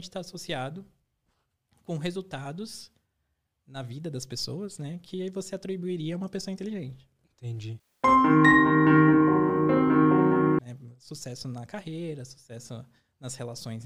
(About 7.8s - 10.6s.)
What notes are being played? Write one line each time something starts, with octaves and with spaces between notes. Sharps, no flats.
C4 C6
D#3
D#3 A#6
D#3
D#3
D#3
F#3
D#3
C4
D#3
F#3
D#3